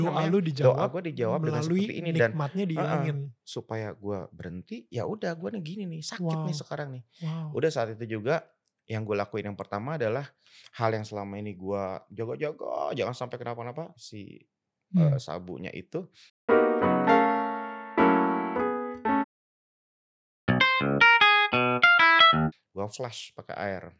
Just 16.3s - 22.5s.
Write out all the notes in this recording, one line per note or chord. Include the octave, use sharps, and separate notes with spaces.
A#3 B3 D#4 F#4 G4 A#4
C#3 F#3 B3 D#4 F#4
A3 C#4 A#4 F5
F#3 A3 A#3 C#4 E4
B3 G#4
A3 C#4
B1
C5
C#2
A#4
G#4
B2
F5
E4
E5
D#2